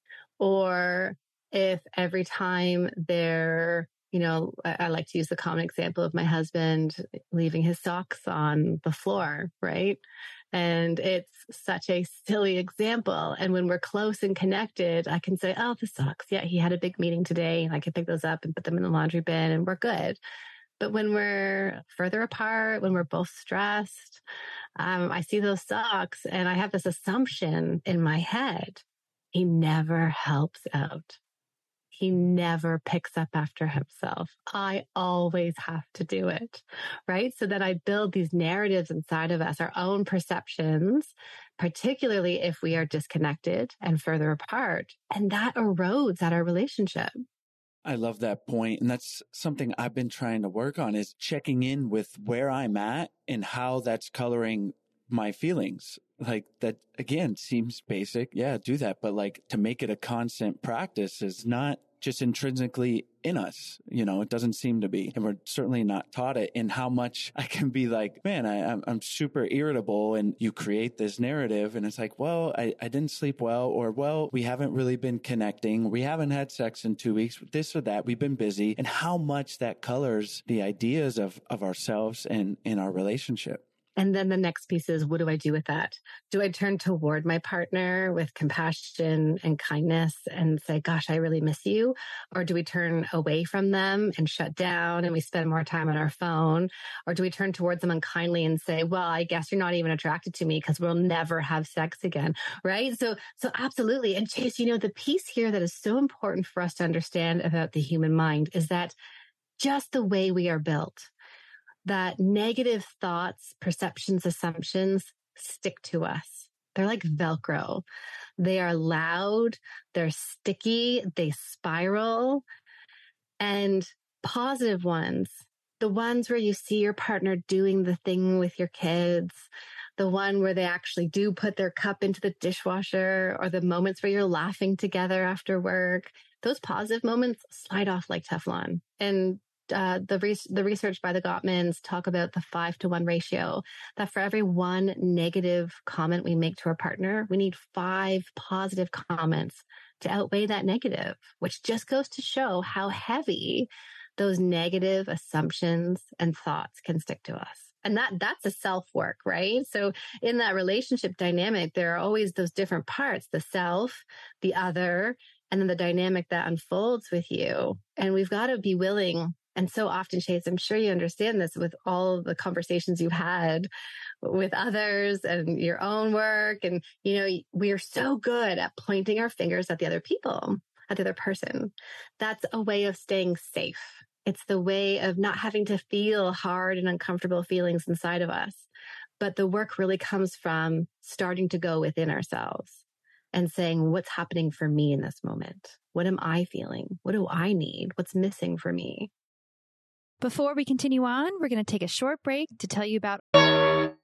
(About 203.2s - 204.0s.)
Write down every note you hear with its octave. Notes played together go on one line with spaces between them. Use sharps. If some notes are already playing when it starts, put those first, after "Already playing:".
D#2 C#5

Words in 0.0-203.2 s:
Or if every time they're, you know, I, I, like to use the common example of my husband leaving his socks on the floor, right? And it's such a silly example. And when we're close and connected, I can say, Oh, the socks. Yeah. He had a big meeting today and I can pick those up and put them in the laundry bin and we're good. But when we're further apart, when we're both stressed, um, I see those socks and I have this assumption in my head. He never helps out he never picks up after himself. I always have to do it. Right. So that I build these narratives inside of us, our own perceptions, particularly if we are disconnected and further apart. And that erodes at our relationship. I love that point. And that's something I've been trying to work on is checking in with where I'm at and how that's coloring my feelings. Like that again seems basic. Yeah, do that. But like to make it a constant practice is not just intrinsically in us. You know, it doesn't seem to be. And we're certainly not taught it in how much I can be like, man, I, am I'm super irritable. And you create this narrative and it's like, well, I, I didn't sleep well or well, we haven't really been connecting. We haven't had sex in two weeks, this or that. We've been busy and how much that colors the ideas of, of ourselves and in our relationship. And then the next piece is, what do I do with that? Do I turn toward my partner with compassion and kindness and say, gosh, I really miss you? Or do we turn away from them and shut down and we spend more time on our phone? Or do we turn towards them unkindly and say, well, I guess you're not even attracted to me because we'll never have sex again. Right. So, so absolutely. And Chase, you know, the piece here that is so important for us to understand about the human mind is that just the way we are built, that negative thoughts, perceptions, assumptions stick to us. They're like Velcro. They are loud. They're sticky. They spiral and positive ones. The ones where you see your partner doing the thing with your kids, the one where they actually do put their cup into the dishwasher or the moments where you're laughing together after work. Those positive moments slide off like Teflon. And uh, the re- the research by the Gottmans talk about the five to one ratio. That for every one negative comment we make to our partner, we need five positive comments to outweigh that negative, which just goes to show how heavy those negative assumptions and thoughts can stick to us. And that, that's a self work, right? So in that relationship dynamic, there are always those different parts, the self, the other, and then the dynamic that unfolds with you. And we've got to be willing and so often, Chase, I'm sure you understand this with all the conversations you've had with others and your own work. And, you know, we are so good at pointing our fingers at the other people, at the other person. That's a way of staying safe. It's the way of not having to feel hard and uncomfortable feelings inside of us. But the work really comes from starting to go within ourselves and saying, what's happening for me in this moment? What am I feeling? What do I need? What's missing for me? Before we continue on, we're going to take a short break to tell you about